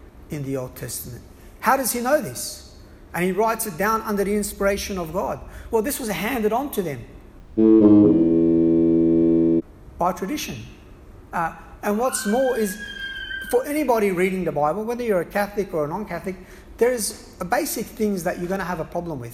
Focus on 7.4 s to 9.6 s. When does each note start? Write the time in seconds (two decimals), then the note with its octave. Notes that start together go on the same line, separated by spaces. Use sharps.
7.57 A2
7.81 G#2
8.04 E2